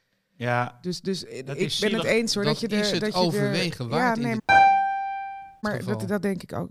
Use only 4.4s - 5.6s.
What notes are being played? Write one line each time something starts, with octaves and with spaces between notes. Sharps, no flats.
G5